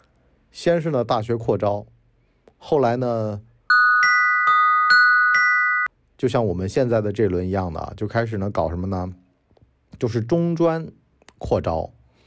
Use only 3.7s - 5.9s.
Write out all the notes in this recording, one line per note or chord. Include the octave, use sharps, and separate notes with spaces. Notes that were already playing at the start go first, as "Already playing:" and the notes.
Already playing: D#6 F#6
B6
D#6
F#6
B6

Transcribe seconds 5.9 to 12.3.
就像我们现在的这轮一样的，就开始呢搞什么呢？就是中专扩招，